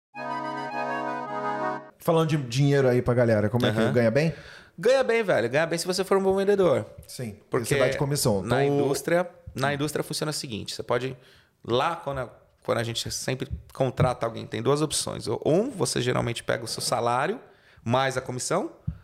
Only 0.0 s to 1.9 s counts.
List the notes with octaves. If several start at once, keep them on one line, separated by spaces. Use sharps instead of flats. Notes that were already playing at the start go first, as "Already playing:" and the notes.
C#3 B3 D#4 G#5
B5
B5
B5
C#3 B3 D#4 G#5
C#5
B4
C#3 G#3 B3 D#4 G#4
G#4
F#4